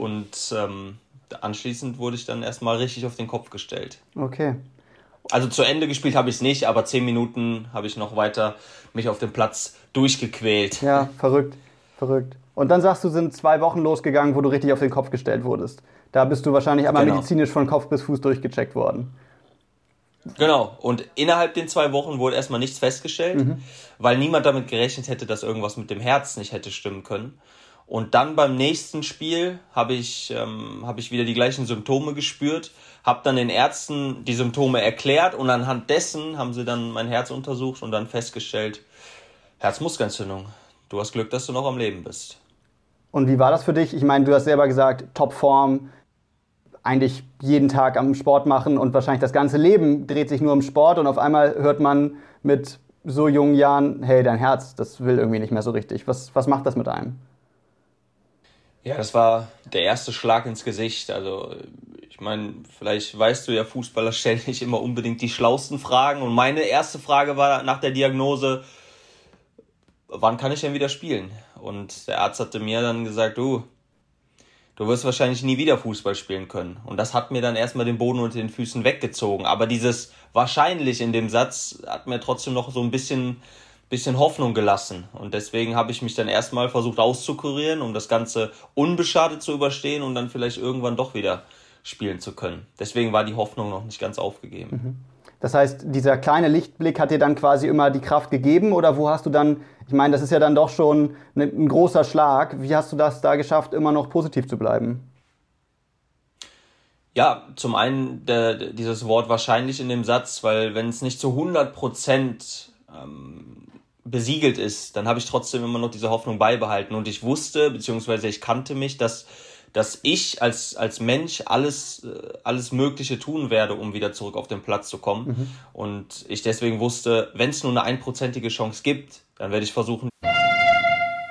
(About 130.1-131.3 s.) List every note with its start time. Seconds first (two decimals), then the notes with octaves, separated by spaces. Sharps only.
130.26 F5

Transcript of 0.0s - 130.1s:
Und ähm, anschließend wurde ich dann erstmal richtig auf den Kopf gestellt. Okay. Also zu Ende gespielt habe ich es nicht, aber zehn Minuten habe ich noch weiter mich auf dem Platz durchgequält. Ja, verrückt, verrückt. Und dann sagst du, sind zwei Wochen losgegangen, wo du richtig auf den Kopf gestellt wurdest. Da bist du wahrscheinlich einmal genau. medizinisch von Kopf bis Fuß durchgecheckt worden. Genau, und innerhalb den zwei Wochen wurde erstmal nichts festgestellt, mhm. weil niemand damit gerechnet hätte, dass irgendwas mit dem Herz nicht hätte stimmen können. Und dann beim nächsten Spiel habe ich, ähm, hab ich wieder die gleichen Symptome gespürt, habe dann den Ärzten die Symptome erklärt und anhand dessen haben sie dann mein Herz untersucht und dann festgestellt, Herzmuskelentzündung. Du hast Glück, dass du noch am Leben bist. Und wie war das für dich? Ich meine, du hast selber gesagt, Topform, eigentlich jeden Tag am Sport machen und wahrscheinlich das ganze Leben dreht sich nur um Sport und auf einmal hört man mit so jungen Jahren, hey, dein Herz, das will irgendwie nicht mehr so richtig. Was, was macht das mit einem? Ja, das war der erste Schlag ins Gesicht. Also ich meine, vielleicht weißt du ja, Fußballer stellen nicht immer unbedingt die schlausten Fragen. Und meine erste Frage war nach der Diagnose, wann kann ich denn wieder spielen? Und der Arzt hatte mir dann gesagt, du, du wirst wahrscheinlich nie wieder Fußball spielen können. Und das hat mir dann erstmal den Boden unter den Füßen weggezogen. Aber dieses wahrscheinlich in dem Satz hat mir trotzdem noch so ein bisschen bisschen Hoffnung gelassen. Und deswegen habe ich mich dann erstmal versucht auszukurieren, um das Ganze unbeschadet zu überstehen und dann vielleicht irgendwann doch wieder spielen zu können. Deswegen war die Hoffnung noch nicht ganz aufgegeben. Mhm. Das heißt, dieser kleine Lichtblick hat dir dann quasi immer die Kraft gegeben oder wo hast du dann, ich meine, das ist ja dann doch schon ein großer Schlag. Wie hast du das da geschafft, immer noch positiv zu bleiben? Ja, zum einen der, dieses Wort wahrscheinlich in dem Satz, weil wenn es nicht zu 100 Prozent ähm, besiegelt ist, dann habe ich trotzdem immer noch diese Hoffnung beibehalten. Und ich wusste, beziehungsweise ich kannte mich, dass, dass ich als, als Mensch alles, äh, alles Mögliche tun werde, um wieder zurück auf den Platz zu kommen. Mhm. Und ich deswegen wusste, wenn es nur eine einprozentige Chance gibt, dann werde ich versuchen,